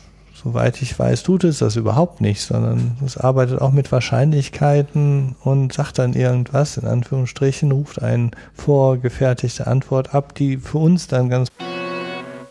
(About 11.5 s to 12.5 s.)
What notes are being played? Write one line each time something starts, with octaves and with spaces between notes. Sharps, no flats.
C3 F3 B3 F#4 B4 C#5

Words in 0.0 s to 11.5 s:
soweit ich weiß, tut es das überhaupt nicht, sondern es arbeitet auch mit Wahrscheinlichkeiten und sagt dann irgendwas, in Anführungsstrichen, ruft eine vorgefertigte Antwort ab, die für uns dann ganz